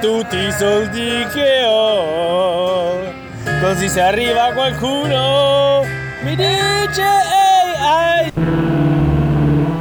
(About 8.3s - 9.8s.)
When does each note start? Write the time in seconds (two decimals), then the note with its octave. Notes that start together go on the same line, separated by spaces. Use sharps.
8.37 D2 E3
8.68 D3
8.99 D2
9.30 D3